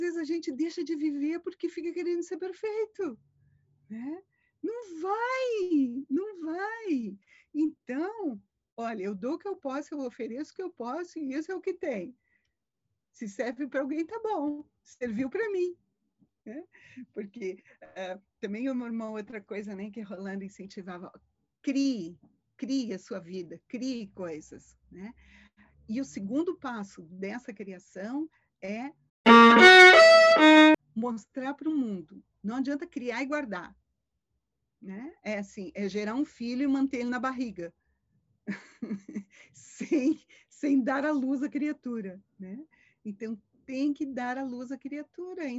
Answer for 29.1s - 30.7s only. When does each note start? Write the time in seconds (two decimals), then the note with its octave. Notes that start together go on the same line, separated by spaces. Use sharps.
29.26 A#3
29.60 F#4
29.96 E5
30.39 D#4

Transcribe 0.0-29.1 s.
vezes a gente deixa de viver porque fica querendo ser perfeito. Né? Não vai, não vai. Então, olha, eu dou o que eu posso, eu ofereço o que eu posso, e isso é o que tem. Se serve para alguém, tá bom. Serviu para mim. Né? Porque uh, também uma, uma outra coisa né, que Rolando incentivava, crie, crie a sua vida, crie coisas. Né? E o segundo passo dessa criação é